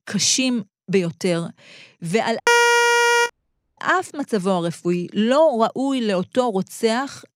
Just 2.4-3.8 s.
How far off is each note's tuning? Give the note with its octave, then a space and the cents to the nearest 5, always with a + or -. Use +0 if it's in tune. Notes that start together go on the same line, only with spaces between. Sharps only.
A#4 +30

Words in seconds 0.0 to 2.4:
קשים ביותר, ועל